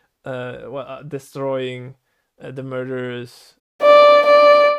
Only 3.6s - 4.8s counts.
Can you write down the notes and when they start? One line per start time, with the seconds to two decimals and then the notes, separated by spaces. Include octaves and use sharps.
3.82 D5
4.26 D5